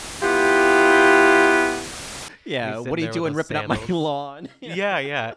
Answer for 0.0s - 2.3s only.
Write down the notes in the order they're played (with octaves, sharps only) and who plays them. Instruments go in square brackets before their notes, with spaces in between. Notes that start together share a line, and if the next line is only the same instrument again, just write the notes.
[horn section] B3 E4 F4 G4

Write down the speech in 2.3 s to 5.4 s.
Yeah, what are you doing ripping up my lawn? yeah, yeah.